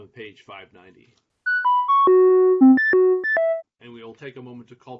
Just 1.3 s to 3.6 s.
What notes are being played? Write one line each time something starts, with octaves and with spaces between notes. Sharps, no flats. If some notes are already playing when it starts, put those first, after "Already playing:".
F#6
B5
C#6
F#4
F#4
C4
A6
F#4
A6
E5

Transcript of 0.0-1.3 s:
of page 590,